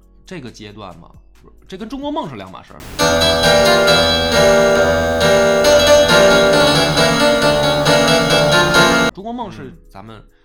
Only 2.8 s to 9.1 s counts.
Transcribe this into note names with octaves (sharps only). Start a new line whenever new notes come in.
E2 D4 D5
E4 E5
E3 G3 A#3 G4 G5
F4 F5
E2 E4 E5
E3 G3 A#3
E2
E3 G3 A#3
E2 D4 D5
E5
D4 D5
E3 F3 G3 A#3 F4
C#4
D2 D4
C#4
D4
E3 E4
C#3 E3 A#3 E4
D4
D2 D4
C#4
C#3 E3 A#3 D4
E3 E4
D2 E3 E4
F3 F4
C#3 E3 F3 A#3 F4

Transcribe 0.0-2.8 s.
这个阶段嘛？这跟中国梦是两码事儿。